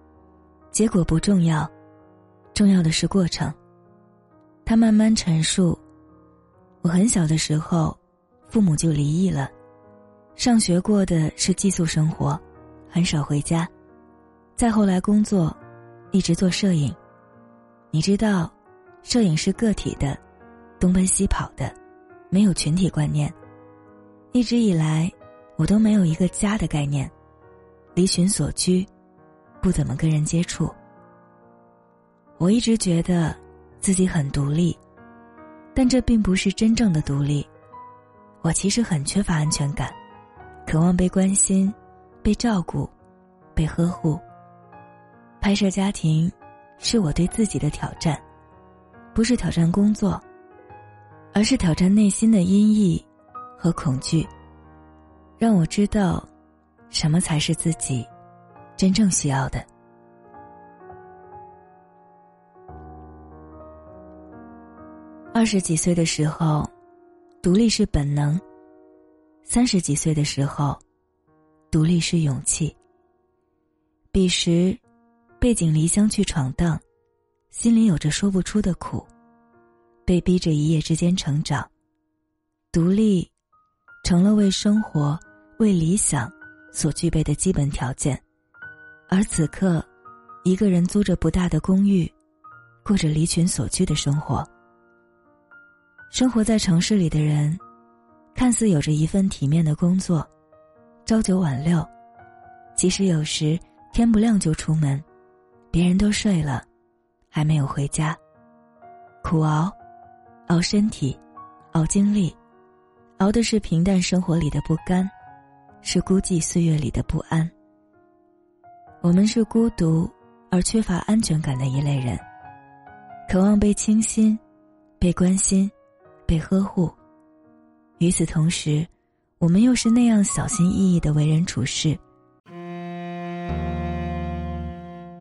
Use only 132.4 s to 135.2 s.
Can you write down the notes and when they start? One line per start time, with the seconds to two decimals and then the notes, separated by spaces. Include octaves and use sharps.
132.51 F3
133.49 D#2